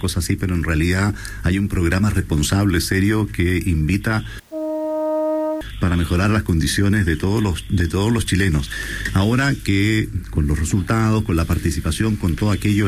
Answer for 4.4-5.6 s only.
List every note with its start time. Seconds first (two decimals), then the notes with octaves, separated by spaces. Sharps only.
4.53 D#4